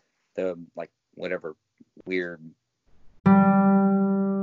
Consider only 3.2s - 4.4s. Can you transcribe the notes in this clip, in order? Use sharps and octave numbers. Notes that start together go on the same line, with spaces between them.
G3